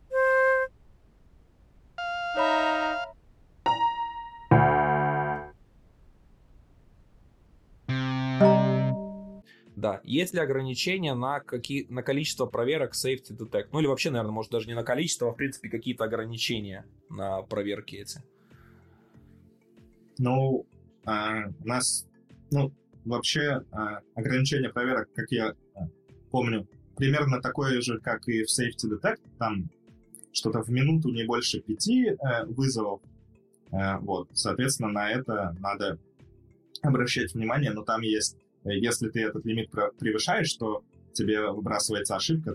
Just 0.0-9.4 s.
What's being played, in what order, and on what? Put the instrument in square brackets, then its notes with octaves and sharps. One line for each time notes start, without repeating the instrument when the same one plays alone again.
[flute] C5
[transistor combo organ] F5
[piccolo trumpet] D#4 [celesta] C#5 B5 [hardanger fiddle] E5 A#5
[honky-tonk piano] A#5
D2
[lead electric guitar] C3
[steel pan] G3 [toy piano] D#5 A#5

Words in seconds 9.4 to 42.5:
Да, есть ли ограничения на, какие, на количество проверок Safety Detect? Ну или вообще, наверное, может даже не на количество, а в принципе какие-то ограничения на проверки эти? Ну, а, у нас, ну, вообще а, ограничение проверок, как я а, помню, примерно такое же, как и в Safety Detect. Там что-то в минуту не больше пяти э, вызовов. Э, вот, соответственно, на это надо обращать внимание, но там есть, э, если ты этот лимит превышаешь, то тебе выбрасывается ошибка,